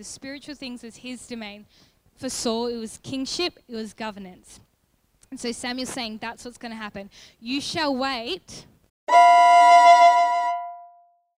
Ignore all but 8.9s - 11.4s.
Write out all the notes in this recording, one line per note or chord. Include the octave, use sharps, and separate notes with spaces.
F5 B5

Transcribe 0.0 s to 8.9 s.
The spiritual things was his domain. For Saul, it was kingship, it was governance. And so Samuel's saying that's what's going to happen. You shall wait,